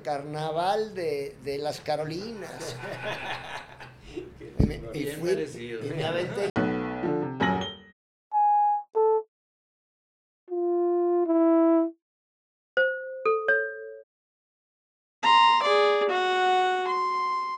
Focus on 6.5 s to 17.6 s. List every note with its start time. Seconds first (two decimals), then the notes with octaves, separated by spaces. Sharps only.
6.56 B1 A3 B3 F#6
7.03 D3 F3
7.22 C3
7.40 D#1 F#2 G#5 A#6 F#7
7.61 G7
8.34 G#5
8.95 A4
10.50 F4
11.27 E4
12.77 C5
13.26 A4
13.48 C#5
15.23 A#5 C6
15.63 G#4 D5
16.10 F#4 F#5
16.88 C6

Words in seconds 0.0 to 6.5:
carnaval de, de las Carolinas. y, me, y, me aventé